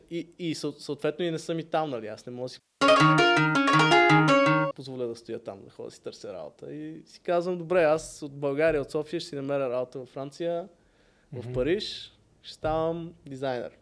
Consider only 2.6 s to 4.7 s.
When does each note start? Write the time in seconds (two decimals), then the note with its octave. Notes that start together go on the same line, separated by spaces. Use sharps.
2.81 C#4 C#5
2.88 D#5
2.96 D#3 C#5
3.18 F4 A#4
3.36 D#3
3.55 C#4
3.67 C#5
3.73 D#3
3.79 A#4
3.91 F4 G#4
4.09 D#3
4.28 C#4 C#5
4.46 D#3